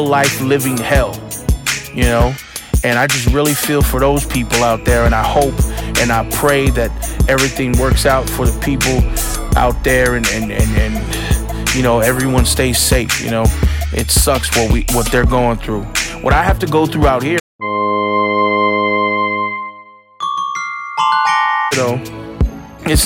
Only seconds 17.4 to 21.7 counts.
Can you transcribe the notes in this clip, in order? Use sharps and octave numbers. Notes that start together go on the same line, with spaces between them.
G#2 C6
C#6 D6
C#6
F6 C7
A5 A#5 C6 D6 F7
F#6
G#5 D6 A#6 C#7 D7 G7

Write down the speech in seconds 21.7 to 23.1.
though it's